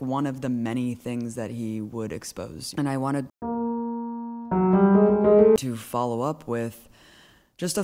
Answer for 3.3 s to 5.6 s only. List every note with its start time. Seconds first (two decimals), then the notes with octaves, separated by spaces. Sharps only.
3.42 A#3
4.51 F#3
4.73 G3
4.94 G#3
5.09 G#3
5.24 G#3
5.39 A3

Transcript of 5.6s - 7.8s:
to follow up with just a